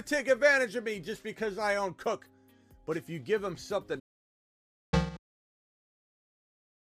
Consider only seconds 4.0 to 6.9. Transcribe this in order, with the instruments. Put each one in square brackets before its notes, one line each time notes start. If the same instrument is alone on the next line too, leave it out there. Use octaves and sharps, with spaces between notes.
[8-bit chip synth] C2 D#3 F3